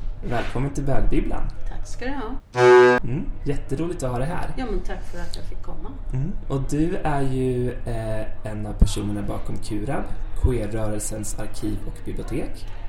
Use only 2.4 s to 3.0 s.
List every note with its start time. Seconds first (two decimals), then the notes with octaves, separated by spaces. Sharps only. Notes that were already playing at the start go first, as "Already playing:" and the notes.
2.55 B2